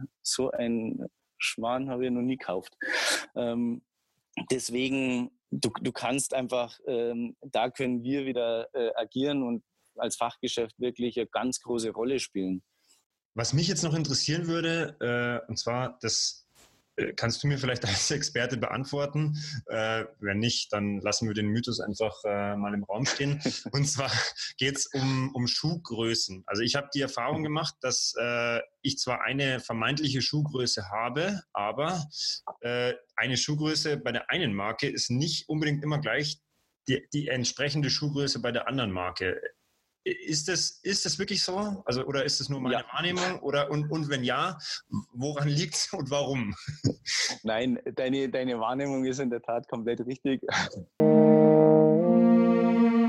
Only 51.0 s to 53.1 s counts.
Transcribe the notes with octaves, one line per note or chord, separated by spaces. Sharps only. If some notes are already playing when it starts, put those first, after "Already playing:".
Already playing: D#3 A3
F3 A#3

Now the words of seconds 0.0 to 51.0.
so ein Schmarrn habe ich noch nie gekauft. Ähm, deswegen, du, du kannst einfach, ähm, da können wir wieder äh, agieren und als Fachgeschäft wirklich eine ganz große Rolle spielen. Was mich jetzt noch interessieren würde, äh, und zwar, das äh, kannst du mir vielleicht als Experte beantworten. Äh, wenn nicht, dann lassen wir den Mythos einfach äh, mal im Raum stehen. Und zwar geht es um, um Schuhgrößen. Also ich habe die Erfahrung gemacht, dass äh, ich zwar eine vermeintliche Schuhgröße habe, aber äh, eine Schuhgröße bei der einen Marke ist nicht unbedingt immer gleich die, die entsprechende Schuhgröße bei der anderen Marke. Ist das, ist das wirklich so? Also, oder ist das nur meine ja. Wahrnehmung? Oder, und, und wenn ja, woran liegt es und warum? Nein, deine, deine Wahrnehmung ist in der Tat komplett richtig.